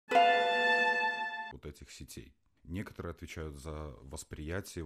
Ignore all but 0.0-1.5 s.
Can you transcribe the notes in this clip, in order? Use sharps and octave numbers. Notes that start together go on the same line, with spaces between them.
B4 F5 A5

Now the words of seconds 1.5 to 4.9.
вот этих сетей. Некоторые отвечают за восприятие